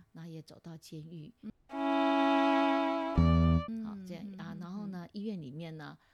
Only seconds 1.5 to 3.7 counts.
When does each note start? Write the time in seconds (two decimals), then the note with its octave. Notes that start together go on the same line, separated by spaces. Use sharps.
1.74 C#4 E4
3.18 E2 D5